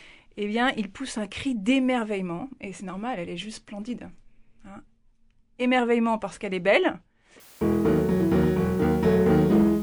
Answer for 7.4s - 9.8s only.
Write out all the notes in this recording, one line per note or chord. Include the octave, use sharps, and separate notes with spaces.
E1 E3 G#3
D#2 D#3 F#3 A3
E1 F#3
E3
D#2 D#3 F#3
F#3
E1 F#3
D#2 D#3
E1 F#3 A3
D#2 D#3
C#2 E3 G#3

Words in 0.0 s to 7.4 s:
eh bien, il pousse un cri d'émerveillement. Et c'est normal, elle est juste splendide. hein. Émerveillement parce qu'elle est belle,